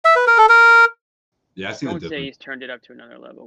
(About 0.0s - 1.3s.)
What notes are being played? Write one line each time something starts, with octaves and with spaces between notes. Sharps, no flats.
E5
B4
A#4
A4
A#4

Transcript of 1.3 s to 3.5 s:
Yeah, I see. Don't say he's turned it up to another level.